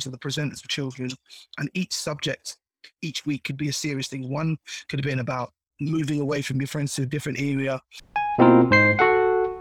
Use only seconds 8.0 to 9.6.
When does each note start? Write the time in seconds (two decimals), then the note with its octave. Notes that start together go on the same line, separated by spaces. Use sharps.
8.16 G#5
8.38 B2 A#3 C4 E4 F4 A#4
8.71 G#2 C5 C7
8.99 F#4 A4 F#5